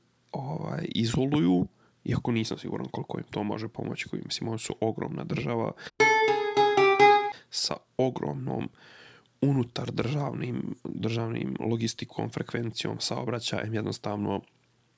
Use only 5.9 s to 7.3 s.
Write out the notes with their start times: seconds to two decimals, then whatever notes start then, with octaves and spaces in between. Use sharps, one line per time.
6.00 A4
6.28 G#4
6.57 G#4
6.77 G4
6.99 G#4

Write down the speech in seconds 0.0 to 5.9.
ovaj izoluju, iako nisam siguran koliko im to može pomoći, koji mislim, oni su ogromna država